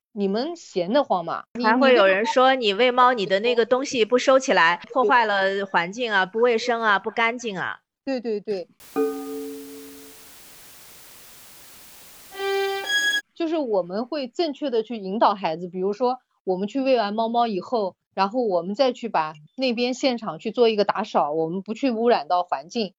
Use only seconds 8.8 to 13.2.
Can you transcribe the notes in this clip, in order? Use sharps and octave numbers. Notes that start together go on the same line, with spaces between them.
C#4 A4
G4
G#6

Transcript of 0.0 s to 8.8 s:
你们闲得慌吗？”还会有人说：“你喂猫，你的那个东西不收起来，破坏了环境啊，不卫生啊，不干净啊。”对对对。